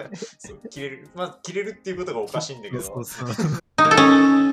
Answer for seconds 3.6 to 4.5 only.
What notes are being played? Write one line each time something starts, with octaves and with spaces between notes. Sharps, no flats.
D#4
A#3
A4
C#4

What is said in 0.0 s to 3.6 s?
そう着れる。まあ着れるっていうことがおかしいんだけど。そうそうそ